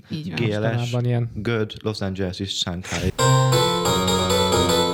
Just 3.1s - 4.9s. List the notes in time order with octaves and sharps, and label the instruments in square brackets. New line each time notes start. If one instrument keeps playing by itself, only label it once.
[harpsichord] C3 A#4 C5
F3 A4 B4
F#2 G#4 A#4
G#4 A#4
F#2
A4 B4
F2 G#4 A#4
A4 B4